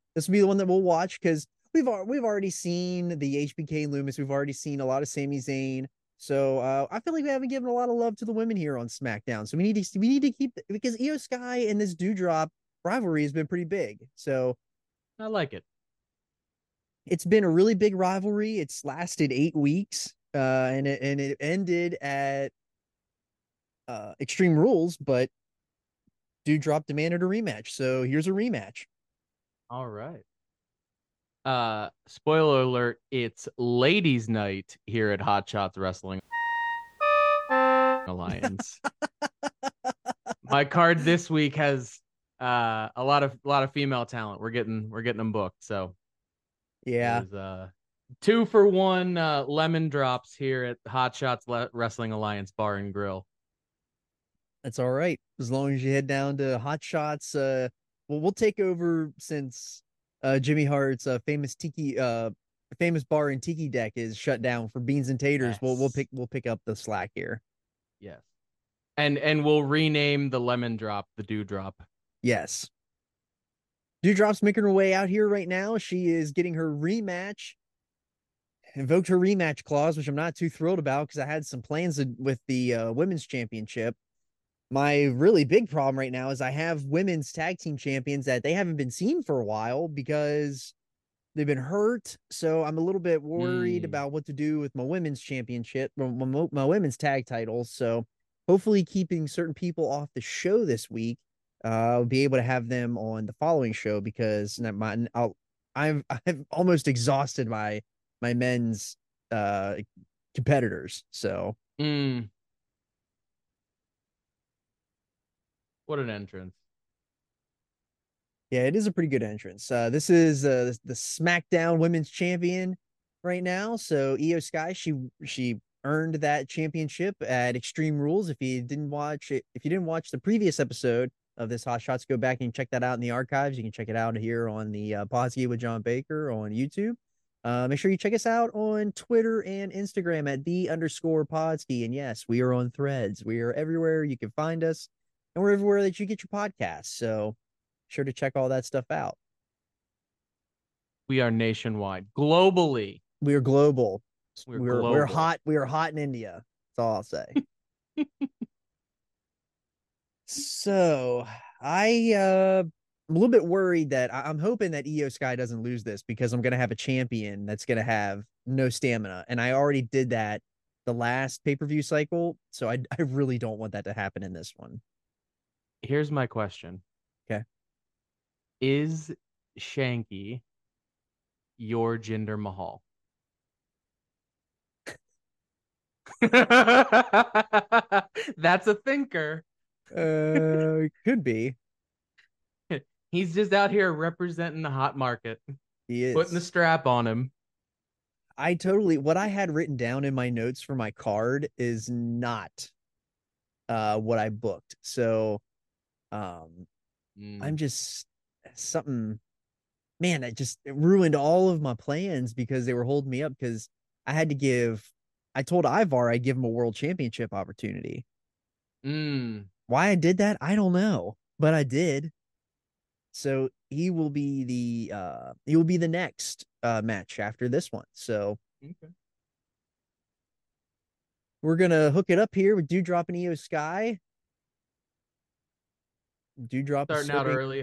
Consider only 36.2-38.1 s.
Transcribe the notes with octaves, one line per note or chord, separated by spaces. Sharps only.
A#5
D5 D#6
C4 A5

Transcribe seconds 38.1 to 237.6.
Alliance. My card this week has uh a lot of a lot of female talent. We're getting we're getting them booked. So Yeah, uh two for one uh lemon drops here at Hot Shots Le- Wrestling Alliance Bar and Grill. that's all right. As long as you head down to Hot Shots, uh, well, we'll take over since uh Jimmy Hart's uh, famous tiki uh famous bar and tiki deck is shut down for beans and taters. We'll we'll pick we'll pick up the slack here. Yes. And and we'll rename the lemon drop the dew drop. Yes. Dewdrop's making her way out here right now. She is getting her rematch. Invoked her rematch clause, which I'm not too thrilled about because I had some plans with the uh, women's championship. My really big problem right now is I have women's tag team champions that they haven't been seen for a while because they've been hurt. So I'm a little bit worried Hmm. about what to do with my women's championship, my, my, my women's tag titles. So hopefully keeping certain people off the show this week uh, I'll be able to have them on the following show because my, I'll, I've I've almost exhausted my my men's uh competitors. So Mm. What an entrance. yeah, it is a pretty good entrance. Uh, this is uh the, SmackDown Women's Champion right now. So Iyo Sky, she she earned that championship at Extreme Rules. If you didn't watch it, if you didn't watch the previous episode of this Hot Shots, go back and check that out in the archives. You can check it out here on the uh, Podski with John Baker on YouTube. Uh, make sure you check us out on Twitter and Instagram at the underscore Podski. And yes, we are on threads. We are everywhere you can find us, and we're everywhere that you get your podcasts. So sure to check all that stuff out. We are nationwide, globally. We are global. We're We're we're, hot. We are hot in India. That's all I'll say. so I uh I'm a little bit worried that I'm hoping that Iyo Sky doesn't lose this because I'm gonna have a champion that's gonna have no stamina. And I already did that the last pay-per-view cycle. So I I really don't want that to happen in this one. Here's my question. Okay. Is Shanky your Jinder Mahal? That's a thinker. Uh could be. He's just out here representing the hot market, He is. putting the strap on him. I totally what I had written down in my notes for my card is not uh what I booked. So um Mm. I'm just something man, I just ruined all of my plans because they were holding me up because I had to give I told Ivar I'd give him a world championship opportunity. Mm. Why I did that, I don't know, but I did. So he will be the uh he will be the next uh match after this one. So Okay. We're gonna hook it up here with Doudrop and Iyo Sky. Doudrop Starting out early